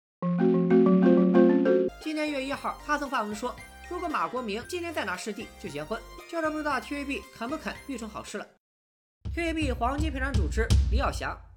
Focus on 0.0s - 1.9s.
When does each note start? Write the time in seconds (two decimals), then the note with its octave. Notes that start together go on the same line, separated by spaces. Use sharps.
0.22 F3
0.39 A3 C4 F#4
0.54 F3
0.70 A3 C4 F#4
0.86 F#3
1.02 A3 C4 F4 C5
1.18 F#3
1.34 A3 C4 F4 C5
1.49 C#4
1.66 F#4 A4 C5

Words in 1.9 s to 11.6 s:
今年一月一号，他曾发文说。如果马国明今年再拿视帝，就结婚。就是不知道 TVB 肯不肯育成好事了。TVB 黄金配唱主持李耀祥，